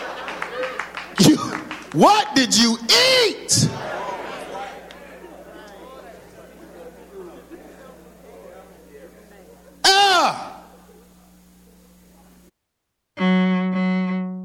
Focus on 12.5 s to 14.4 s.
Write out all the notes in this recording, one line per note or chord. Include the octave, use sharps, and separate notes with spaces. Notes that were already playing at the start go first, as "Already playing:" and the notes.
F#3
F#3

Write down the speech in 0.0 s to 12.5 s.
You, what did you eat? Ah.